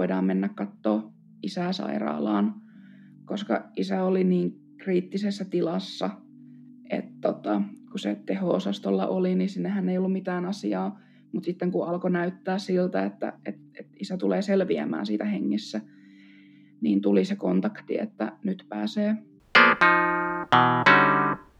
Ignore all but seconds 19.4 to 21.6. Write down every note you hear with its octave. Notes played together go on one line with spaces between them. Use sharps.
F3 A#3 B3 G#4 C5 D5
F3 D#4
B2 E3
D3 G3 C#4 D#4 F#4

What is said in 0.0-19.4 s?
voidaan mennä katsoa isää sairaalaan, koska isä oli niin kriittisessä tilassa, että tota, kun se teho-osastolla oli, niin sinnehän ei ollut mitään asiaa. Mutta sitten kun alkoi näyttää siltä, että, että, että isä tulee selviämään siitä hengissä, niin tuli se kontakti, että nyt pääsee,